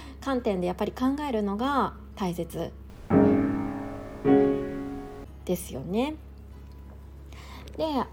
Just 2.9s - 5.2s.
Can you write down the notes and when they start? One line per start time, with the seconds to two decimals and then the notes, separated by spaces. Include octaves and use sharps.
3.10 G#1 F#2 C#3 G#3 D#4
4.25 C#3 G#3 C#4 F#4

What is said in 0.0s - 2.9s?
観点でやっぱり考えるのが大切